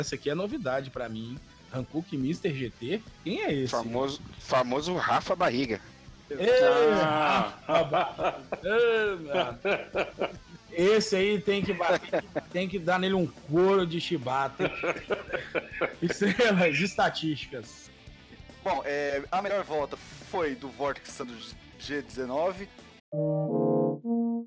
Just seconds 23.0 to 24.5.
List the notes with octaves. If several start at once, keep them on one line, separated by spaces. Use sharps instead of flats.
D#3 D5
D3 E3 A#3 C4 G#4 C5
A#3